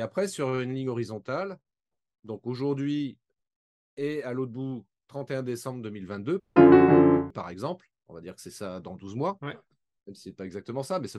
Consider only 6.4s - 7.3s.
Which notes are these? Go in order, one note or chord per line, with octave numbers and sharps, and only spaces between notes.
F#2 D3 F3 F4
F#4
F#2 D3 F3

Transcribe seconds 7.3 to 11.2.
par exemple, on va dire que c'est ça dans 12 mois, même si ce n'est pas exactement ça, mais ça